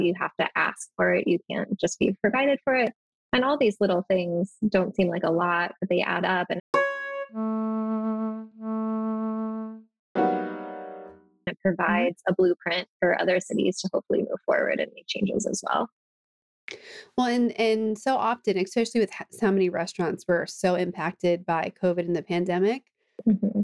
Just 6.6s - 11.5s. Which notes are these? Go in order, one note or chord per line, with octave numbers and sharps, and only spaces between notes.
C#5
A3
A3
F#3 G3 A#3 B3 D#4 F#4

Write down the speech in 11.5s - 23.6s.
it mm-hmm. provides a blueprint for other cities to hopefully move forward and make changes as well. Well, and and so often, especially with so many restaurants were so impacted by COVID and the pandemic, mm-hmm.